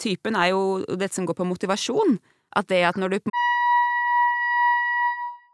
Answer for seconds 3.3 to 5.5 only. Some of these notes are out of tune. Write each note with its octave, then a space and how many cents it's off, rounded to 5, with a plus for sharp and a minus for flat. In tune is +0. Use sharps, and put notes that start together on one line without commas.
B5 -40